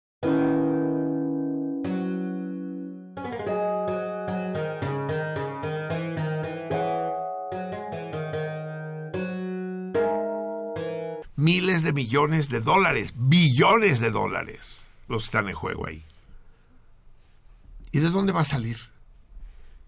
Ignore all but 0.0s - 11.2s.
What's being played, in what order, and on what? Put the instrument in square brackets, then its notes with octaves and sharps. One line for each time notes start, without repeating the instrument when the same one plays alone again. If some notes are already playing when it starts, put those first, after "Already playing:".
[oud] D#3 [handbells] C#4 E4 B4 F#5
[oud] F#3
C#4
B3
A#3
G#3
[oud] F#3 [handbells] G#4 D#5 G#5
[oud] F#3
F#3
D#3
C#3
D#3
C#3
D#3
E3
D#3
E3
[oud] E3 [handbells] G#4 C#5 F#5
[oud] F#3
G#3
E3
D#3
D#3
F#3
[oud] G#3 [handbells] D#4 A#4 E5 G#5
[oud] E3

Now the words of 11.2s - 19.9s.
miles de millones de dólares, billones de dólares los que están en juego ahí. ¿Y de dónde va a salir?